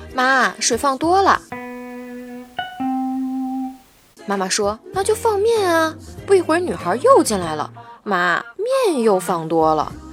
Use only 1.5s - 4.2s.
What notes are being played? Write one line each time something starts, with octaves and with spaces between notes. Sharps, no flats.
B3
F#5
C4